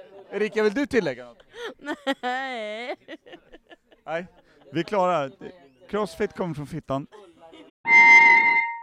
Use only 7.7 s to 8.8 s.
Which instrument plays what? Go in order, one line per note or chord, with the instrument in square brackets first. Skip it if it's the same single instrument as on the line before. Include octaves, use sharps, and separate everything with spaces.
[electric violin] A#5 C7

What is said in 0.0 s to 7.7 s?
Erika, vill du tillägga något? Nej. Nej, vi är klara. Crossfit kommer från Fittan.